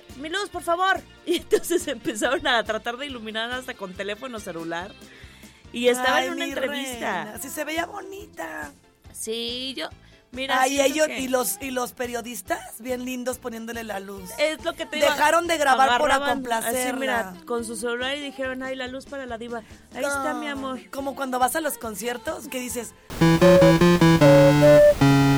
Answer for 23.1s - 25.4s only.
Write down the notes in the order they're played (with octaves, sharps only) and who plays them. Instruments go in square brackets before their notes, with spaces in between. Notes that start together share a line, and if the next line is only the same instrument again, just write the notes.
[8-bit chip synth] E3 E4
[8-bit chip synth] F3 F4 [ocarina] C#5
[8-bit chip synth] E3 E4
F3 F4
E3 E4
[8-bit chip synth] D3 D4 [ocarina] C#5 D5
[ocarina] D5
[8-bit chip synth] C#3 C#4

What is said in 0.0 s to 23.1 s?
mi luz, por favor. Y entonces empezaron a tratar de iluminar hasta con teléfono celular. Y estaba Ay, en una entrevista. reina, Sí, se veía bonita. Sí, yo, mira. Ay, ellos que y los y los periodistas bien lindos poniéndole la luz. Es lo que te digo, Dejaron de grabar por complacerla. Así, mira, con su celular y dijeron, ay, la luz para la diva. Ahí está, mi amor. Como cuando vas a los conciertos que dices,